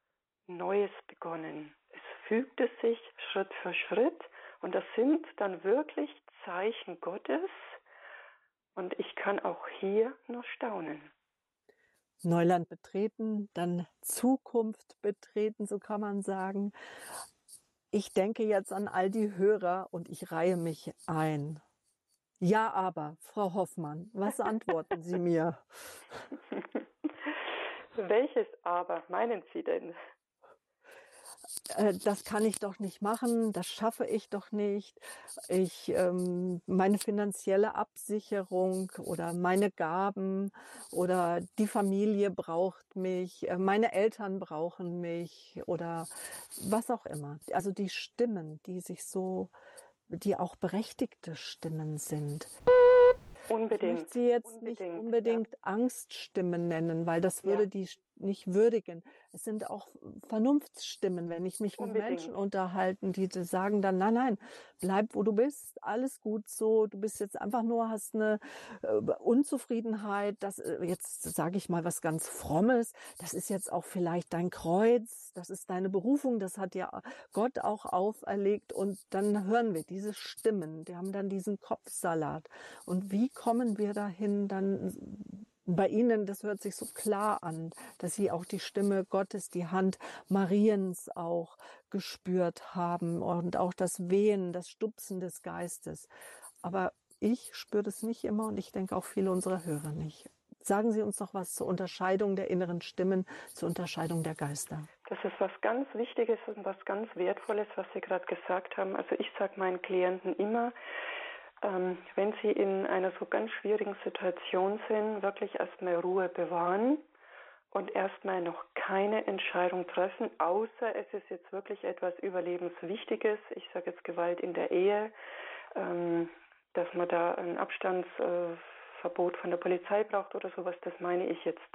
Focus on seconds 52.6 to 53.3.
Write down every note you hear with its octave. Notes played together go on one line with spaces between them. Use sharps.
B4